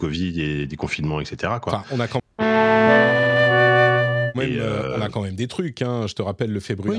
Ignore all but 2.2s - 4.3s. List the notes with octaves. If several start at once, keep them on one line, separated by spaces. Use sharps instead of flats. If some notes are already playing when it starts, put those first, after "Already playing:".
A2 A3 F#4 A5
B2 C4 B4 D5
F#4